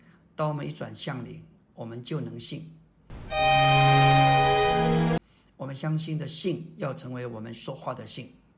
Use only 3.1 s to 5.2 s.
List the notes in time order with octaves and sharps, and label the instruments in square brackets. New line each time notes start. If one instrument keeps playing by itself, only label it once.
[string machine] C#3 C6 [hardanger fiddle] D#5 G5
[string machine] G#4 B4
E3 A#3 G#6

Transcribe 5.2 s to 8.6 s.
我们相信的信要成为我们说话的信。